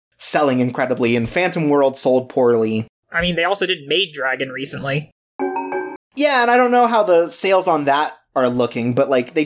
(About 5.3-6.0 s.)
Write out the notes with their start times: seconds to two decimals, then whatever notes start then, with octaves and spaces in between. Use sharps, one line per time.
5.39 C#4 F#4 C#5 G#5
5.56 A#5
5.72 D#4 F#4 C#5 G#5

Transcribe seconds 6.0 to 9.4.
Yeah, and I don't know how the sales on that are looking, but like they